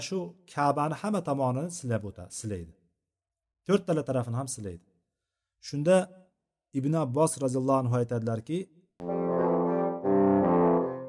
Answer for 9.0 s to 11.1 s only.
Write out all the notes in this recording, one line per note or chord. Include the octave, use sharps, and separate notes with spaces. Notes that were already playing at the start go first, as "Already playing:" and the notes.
Already playing: F2
G3
C3
B2
E3
G3
G2 C3
F2 D3
E3
C3